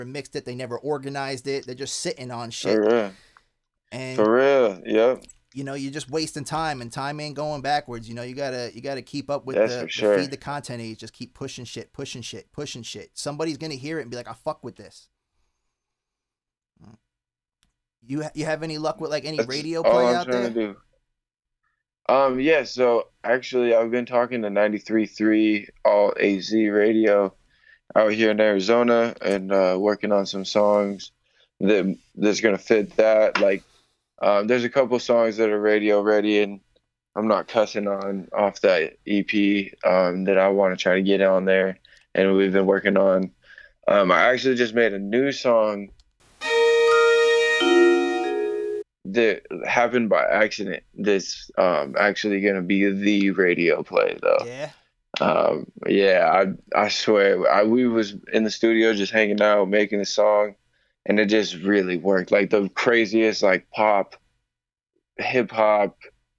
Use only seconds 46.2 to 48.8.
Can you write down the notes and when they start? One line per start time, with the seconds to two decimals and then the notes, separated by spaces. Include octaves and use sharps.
46.41 A#4 D#5
46.88 D#6 F6
47.60 C#4 E4 F4 F#5
48.24 G#4